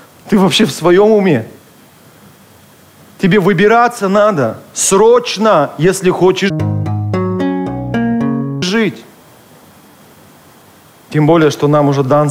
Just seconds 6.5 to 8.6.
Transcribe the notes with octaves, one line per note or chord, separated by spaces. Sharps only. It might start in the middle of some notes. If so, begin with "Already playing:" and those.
Already playing: D#3
G#2
G#2
F#3
C#4
B1
A#3
C#3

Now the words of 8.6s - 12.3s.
жить. Тем более, что нам уже дан